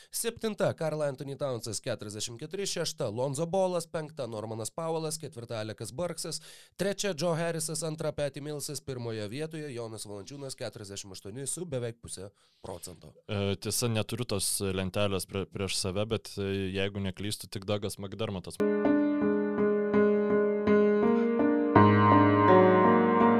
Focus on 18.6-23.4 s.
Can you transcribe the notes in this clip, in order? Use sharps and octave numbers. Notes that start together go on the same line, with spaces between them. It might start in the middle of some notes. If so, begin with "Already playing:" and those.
Already playing: G#3 D4
D4
G#3
G#3
G#3
G#3
G#3
A#3
D4
G#2
D4
F#3
A#3
A#3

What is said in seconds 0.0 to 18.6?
7 Karl Anthony Townsas 44, 6 Lonzo Bolas, 5 Normanas Paulas, 4 Alekas Barksas, 3 Joe Harrisas, 2 Patty Millsas, 1 vietoje Jonas Valančiūnas 48 su beveik pusė procentų procento. E, tiesa, neturiu tos lentelės prie, prieš save, bet e, jeigu neklystu, tik Dagas Magdarmatas